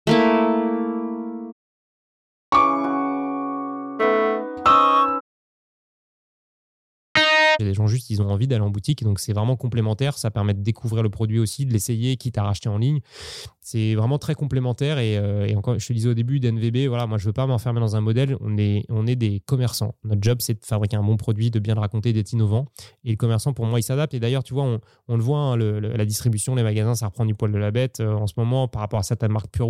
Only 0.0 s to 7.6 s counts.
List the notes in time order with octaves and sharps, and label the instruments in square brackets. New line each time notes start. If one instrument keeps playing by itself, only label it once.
[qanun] A3 A#3 E4
[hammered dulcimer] C#3 E3 [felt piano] C#6 D6
[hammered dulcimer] F#4
[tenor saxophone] A3 [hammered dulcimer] B3 D#4
[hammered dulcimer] C#4 B4 C5 [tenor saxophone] D#5 [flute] C#6 [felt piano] E6
[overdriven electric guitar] D#4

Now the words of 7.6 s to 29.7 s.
Il y a des gens juste ils ont envie d'aller en boutique. Donc c'est vraiment complémentaire. Ça permet de découvrir le produit aussi de l'essayer quitte à racheter en ligne c'est vraiment très complémentaire et, euh, et, encore je te disais au début d'NVB voilà moi je veux pas m'enfermer dans un modèle. On est on est des commerçants. Notre job c'est de fabriquer un bon produit de bien le raconter d'être innovant. Et le commerçant pour moi il s'adapte. Et d'ailleurs tu vois on, on le voit hein, la distribution les magasins ça reprend du poil de la bête euh, en ce moment par rapport à certaines marques pure